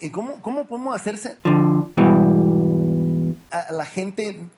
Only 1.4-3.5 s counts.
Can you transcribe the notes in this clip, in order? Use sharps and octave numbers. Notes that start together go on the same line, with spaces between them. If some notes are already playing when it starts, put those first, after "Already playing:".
D3 F3
E2 G#2 B2 E3 G3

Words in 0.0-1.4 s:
¿Y cómo, cómo podemos hacerse